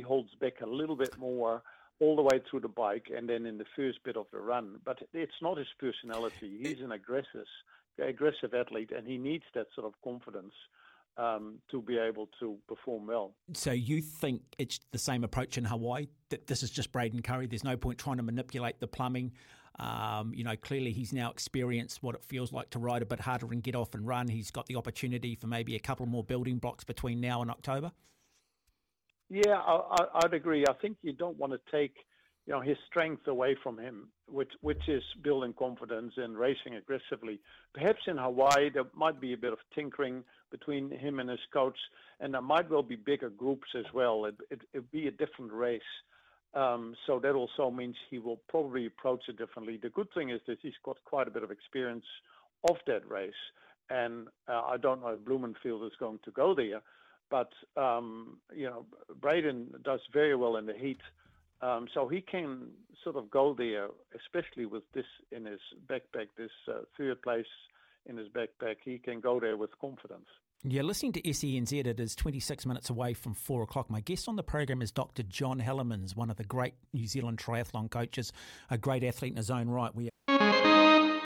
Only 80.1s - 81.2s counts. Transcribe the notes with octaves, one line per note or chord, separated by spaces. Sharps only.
C#4
G#3
C5
D#4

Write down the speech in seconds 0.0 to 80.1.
holds back a little bit more all the way through the bike and then in the first bit of the run. But it's not his personality. He's an aggressive, aggressive athlete, and he needs that sort of confidence um, to be able to perform well. So you think it's the same approach in Hawaii? That this is just Braden Currie. There's no point trying to manipulate the plumbing. Um, you know, clearly he's now experienced what it feels like to ride a bit harder and get off and run. He's got the opportunity for maybe a couple more building blocks between now and October. Yeah, I, would agree. I think you don't want to take, you know, his strength away from him, which which is building confidence and racing aggressively. Perhaps in Hawaii there might be a bit of tinkering between him and his coach, and there might well be bigger groups as well. It it would be a different race. Um, so that also means he will probably approach it differently. The good thing is that he's got quite a bit of experience of that race, and uh, I don't know if Blummenfelt is going to go there but um, you know, Braden does very well in the heat, um, so he can sort of go there, especially with this in his backpack, this uh, third place in his backpack. He can go there with confidence. You're listening to SENZ. It is 26 minutes away from 4 o'clock. My guest on the program is Dr. John Hellemans, one of the great New Zealand triathlon coaches, a great athlete in his own right. We